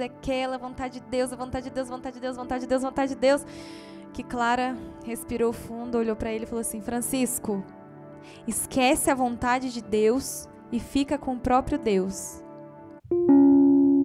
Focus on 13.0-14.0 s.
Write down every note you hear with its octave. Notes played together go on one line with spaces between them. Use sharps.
F4
C#4